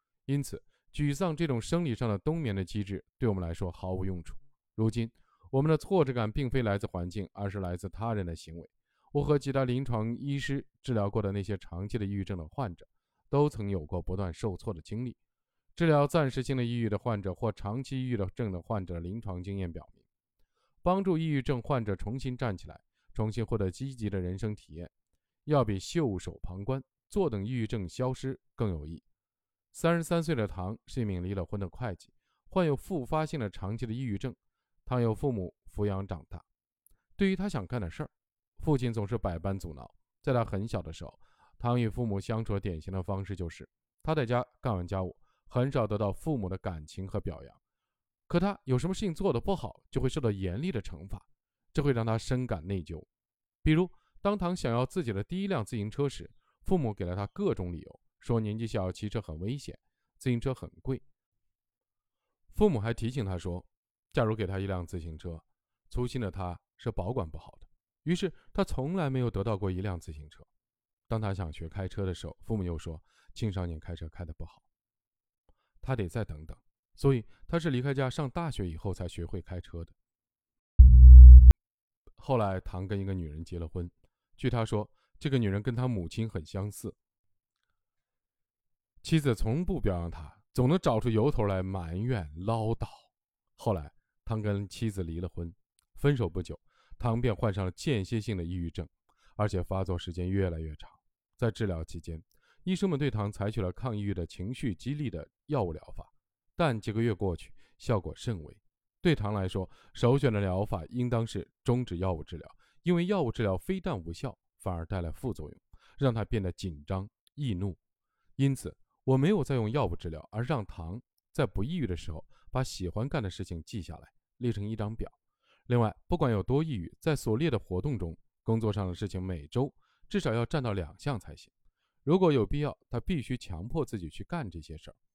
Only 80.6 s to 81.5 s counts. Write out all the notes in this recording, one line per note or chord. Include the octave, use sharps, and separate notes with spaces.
B1